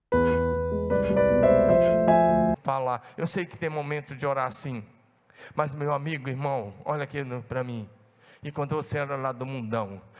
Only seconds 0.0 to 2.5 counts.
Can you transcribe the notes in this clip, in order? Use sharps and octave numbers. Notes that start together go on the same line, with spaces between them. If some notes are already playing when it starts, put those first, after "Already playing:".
E2 B4
E2
E2
G#3
C2 B4 D5
C2
B4 D5
B2
C5 E5
G#3
F3 C5 E5
A3
F3 E5 G#5
D2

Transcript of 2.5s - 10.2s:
falar. Eu sei que tem momento de orar assim. Mas meu amigo, irmão, olha aqui para mim. E quando você era lá do mundão,